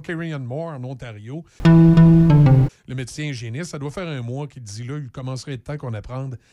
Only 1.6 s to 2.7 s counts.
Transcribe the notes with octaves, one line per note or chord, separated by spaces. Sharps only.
E3
E3
D3
C3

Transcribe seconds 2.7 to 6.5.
le médecin hygiéniste, ça doit faire un mois qu'il dit là, il commencerait de temps qu'on apprenne,